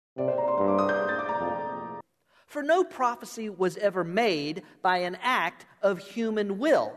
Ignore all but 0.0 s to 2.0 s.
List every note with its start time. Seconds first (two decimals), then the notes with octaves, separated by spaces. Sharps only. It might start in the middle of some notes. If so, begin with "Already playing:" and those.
0.17 C3 D5
0.28 C5
0.38 A#5
0.48 C6
0.58 G2 C6
0.68 D6
0.78 D#6
0.89 G6
1.09 A6
1.19 D6
1.29 A#5
1.39 F2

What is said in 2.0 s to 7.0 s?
For no prophecy was ever made by an act of human will.